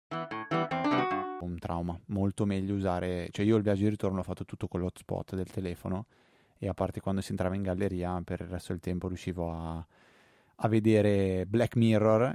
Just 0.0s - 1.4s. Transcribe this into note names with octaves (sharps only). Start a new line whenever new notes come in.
E3 B3
A2
E3 G3 B3
E2 C4
D4
C3 G3 B3
F#4
G2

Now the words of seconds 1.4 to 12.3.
un trauma. Molto meglio usare, cioè, io il viaggio di ritorno l'ho fatto tutto con l'hotspot del telefono. E a parte quando si entrava in galleria, per il resto del tempo riuscivo a, a vedere Black Mirror.